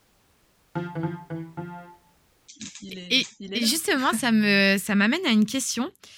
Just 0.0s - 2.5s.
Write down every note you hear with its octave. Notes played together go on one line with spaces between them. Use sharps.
F3
E3
F3
E3
F3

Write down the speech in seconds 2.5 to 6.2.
il est, et, il est et justement, ça me ça m'amène à une question.